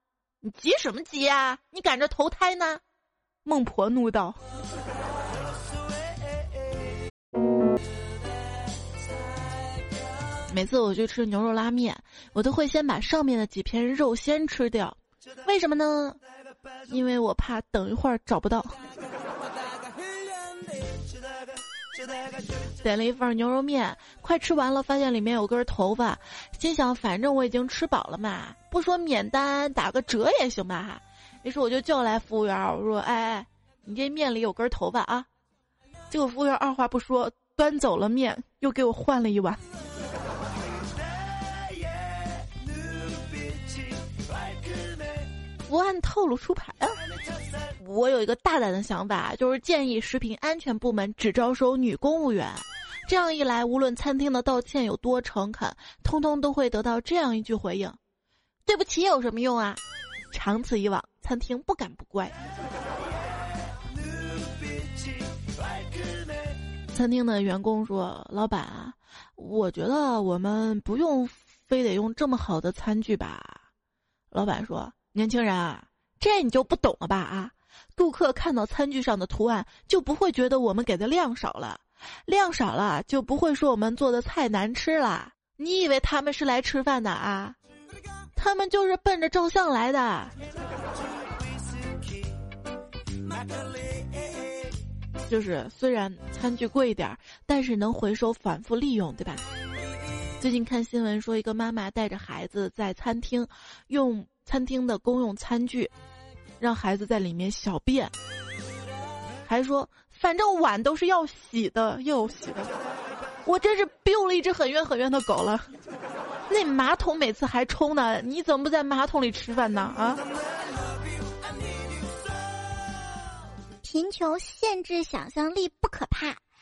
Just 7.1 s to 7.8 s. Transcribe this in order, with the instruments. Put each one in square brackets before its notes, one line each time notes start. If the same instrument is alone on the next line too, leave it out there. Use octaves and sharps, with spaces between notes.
[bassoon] B2 [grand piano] A#3
[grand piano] A3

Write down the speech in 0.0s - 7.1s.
你急什么急呀？你赶着投胎呢？孟婆怒道